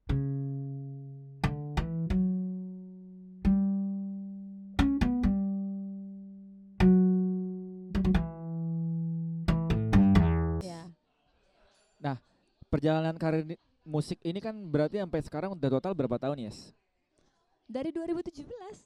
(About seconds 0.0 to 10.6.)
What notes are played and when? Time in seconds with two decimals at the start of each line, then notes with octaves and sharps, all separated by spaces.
0.09 C#3
1.44 D3
1.77 E3
2.10 F#3
3.45 G3
4.79 C#4
5.01 B3
5.23 G3
6.80 F#3
7.95 G3
8.04 F#3
8.14 E3
9.48 E3
9.70 A2
9.93 G2
10.15 E2